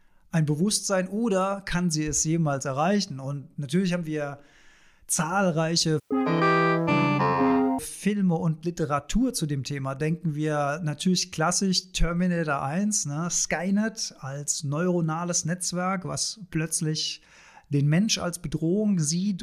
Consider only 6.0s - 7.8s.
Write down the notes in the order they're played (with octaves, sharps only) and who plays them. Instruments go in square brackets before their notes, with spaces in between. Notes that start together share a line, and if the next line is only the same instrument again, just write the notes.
[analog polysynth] C4 G#4
[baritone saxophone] D3 [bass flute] E3 [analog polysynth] D#5
[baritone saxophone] G4
[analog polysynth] C#3 F#3 G3 [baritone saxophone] D4
[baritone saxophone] F2 [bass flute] A4
[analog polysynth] C4 F5 A#5 [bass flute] G#4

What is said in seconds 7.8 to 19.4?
Filme und Literatur zu dem Thema. Denken wir natürlich klassisch Terminator 1, ne? Skynet als neuronales Netzwerk, was plötzlich den Mensch als Bedrohung sieht